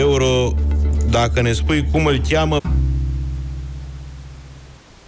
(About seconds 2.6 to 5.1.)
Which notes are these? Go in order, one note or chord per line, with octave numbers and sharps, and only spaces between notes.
C2 D3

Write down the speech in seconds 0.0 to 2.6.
euro dacă ne spui cum îl cheamă